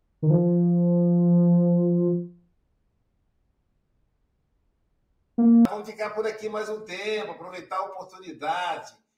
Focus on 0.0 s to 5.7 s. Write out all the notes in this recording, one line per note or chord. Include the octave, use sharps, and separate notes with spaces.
D#3
F3
A#3